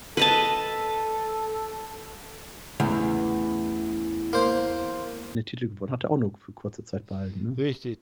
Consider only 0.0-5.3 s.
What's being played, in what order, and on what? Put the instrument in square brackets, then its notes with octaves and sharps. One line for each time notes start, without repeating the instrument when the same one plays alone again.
[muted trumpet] A4 [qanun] B4 D#5 A5
[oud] E2 [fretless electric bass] C#3 A3
[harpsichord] A#3 C5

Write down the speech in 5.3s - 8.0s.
den Titel gewonnen hat, auch nur für kurze Zeit behalten. Ne? Richtig,